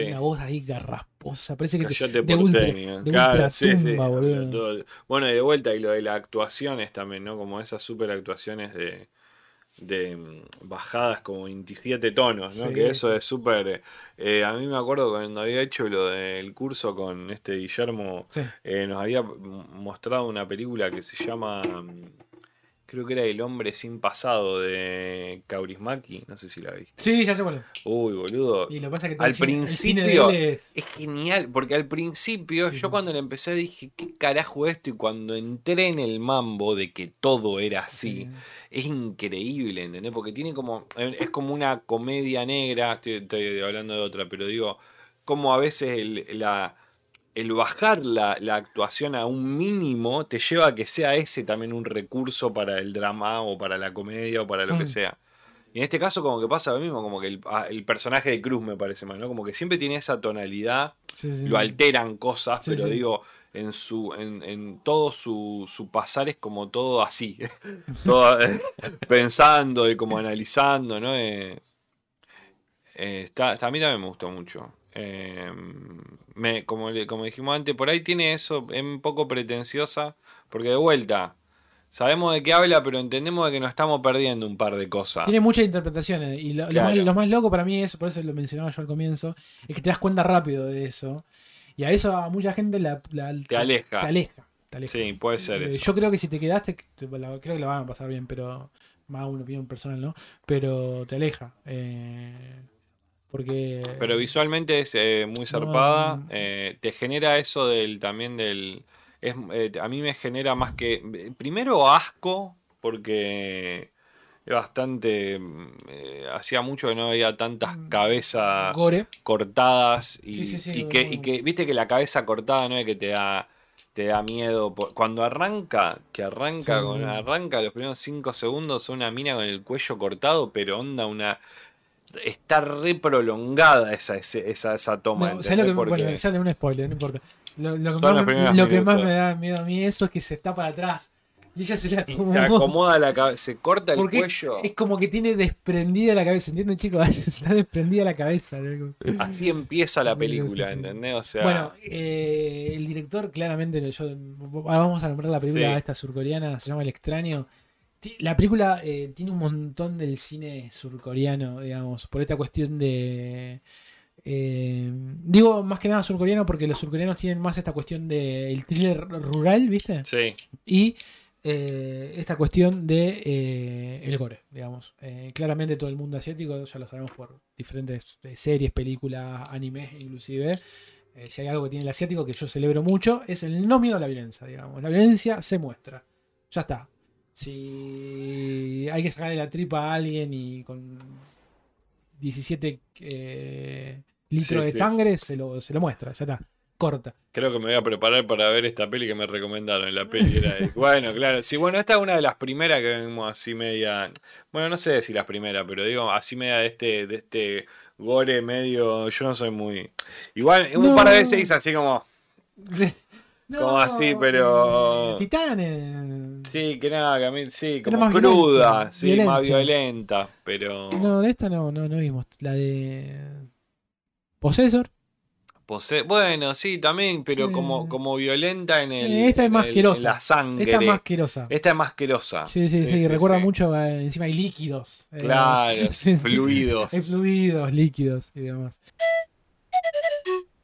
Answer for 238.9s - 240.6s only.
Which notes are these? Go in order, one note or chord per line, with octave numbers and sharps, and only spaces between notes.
E5
F#5
E5
D5
E5
D5
F#4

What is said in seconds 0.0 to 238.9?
Tiene una voz ahí garrasposa. Parece que te- de ultra, de Claro, ultra sí, sí. tumba, boludo. Todo- Bueno, y de vuelta, y lo de las actuaciones también, ¿no? Como esas super actuaciones de, de mm, bajadas como 27 tonos, ¿no? Sí. Que eso es súper... eh, a mí me acuerdo cuando había hecho lo del curso con este Guillermo, Sí. eh, nos había mostrado una película que se llama... Creo que era El hombre sin pasado de Kaurismaki, no sé si la viste. Sí, ya sé cuál es. Uy, boludo. Y lo que pasa es que Al el cine- el cine de principio- él es- Es genial, porque al principio, Sí, yo cuando le empecé dije, ¿qué carajo esto? Y cuando entré en el mambo de que todo era así, sí. es increíble, ¿entendés? Porque tiene como, eh, es como una comedia negra, estoy, estoy hablando de otra, pero digo, como a veces el, la, el bajar la, la actuación a un mínimo te lleva a que sea ese también un recurso para el drama o para la comedia o para lo que Mm. sea. Y en este caso como que pasa lo mismo, como que el, ah, el personaje de Cruz me parece más, ¿no? Como que siempre tiene esa tonalidad, Sí, sí. lo alteran cosas, Sí, pero digo, en su en, en todo su, su pasar es como todo así, todo eh, pensando y como analizando, ¿no? Eh, eh, está, está- a mí también me gustó mucho. Eh, me, como, dijimos antes, por ahí tiene eso, es un poco pretenciosa, porque de vuelta, sabemos de qué habla, pero entendemos de que nos estamos perdiendo un par de cosas. Tiene muchas interpretaciones. Y lo, más, lo más loco para mí es, por eso lo mencionaba yo al comienzo, es que te das cuenta rápido de eso. Y a eso a mucha gente la, la- Te aleja. Te aleja. te aleja. Sí, puede ser Eh, eso. Yo creo que si te quedaste, creo que la van a pasar bien, pero más una opinión personal, ¿no? Pero te aleja. eh, porque. Pero visualmente es eh, muy zarpada. no. eh, te genera eso del también del. Es, eh, a mí me genera más que. Primero asco, porque es bastante. mm, eh, hacía mucho que no veía tantas cabezas Gore. cortadas y, Sí, sí, sí, y que, y que viste que la cabeza cortada no es que te da te da miedo por- cuando arranca que arranca con arranca los primeros cinco segundos una mina con el cuello cortado pero onda una está re prolongada esa esa, esa toma No, ¿sabes lo que, bueno, ya le un spoiler, no importa. Lo, lo que, más, primeros lo que más minutos. me da miedo a mí eso es que se está para atrás. Y ella se la te acomoda la cabeza se corta el Porque cuello es como que tiene desprendida la cabeza, ¿entienden chicos? Está desprendida la cabeza. así empieza la película. ¿entendés? o sea Bueno, eh, el director claramente, yo, ahora vamos a nombrar la película Sí. esta surcoreana, se llama El extraño. La película eh, tiene un montón del cine surcoreano, digamos, por esta cuestión de... eh, digo más que nada surcoreano porque los surcoreanos tienen más esta cuestión del thriller rural, ¿viste? sí Y eh, esta cuestión de eh, el gore, digamos. Eh, claramente todo el mundo asiático, ya lo sabemos por diferentes series, películas, animes inclusive. si hay algo que tiene el asiático que yo celebro mucho, es el no miedo a la violencia, digamos. La violencia se muestra. Ya está. Si hay que sacarle la tripa a alguien y con 17 eh, litros Sí, de sí. sangre, se lo, se lo muestra, ya está. Corta. Creo que me voy a preparar para ver esta peli que me recomendaron. La peli era de- Bueno, claro. Sí, bueno, esta es una de las primeras que vimos así media. Bueno, no sé si las primeras, pero digo, así media de este, de este gore medio. Yo no soy muy. Igual, un No. par de veces así como. Como así, pero- Titanes. Sí, que nada, que a mí. Sí, como más cruda. violenta, Sí, más violenta. Pero. No, de esta no, no, no vimos. La de. Possessor. Pose- Bueno, sí, también, pero Sí. como, como violenta en el. Eh, esta es más el- asquerosa. en la sangre. Esta es más asquerosa. Esta es más asquerosa. Sí, sí, sí, recuerda sí. mucho. eh, encima hay líquidos. eh, Claro, fluidos. Hay fluidos, líquidos y demás.